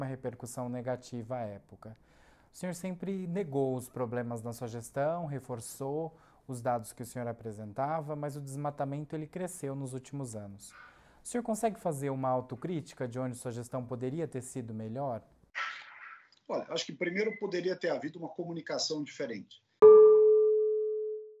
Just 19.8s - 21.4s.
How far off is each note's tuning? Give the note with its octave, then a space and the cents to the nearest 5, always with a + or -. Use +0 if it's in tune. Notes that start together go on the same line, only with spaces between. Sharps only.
A4 -40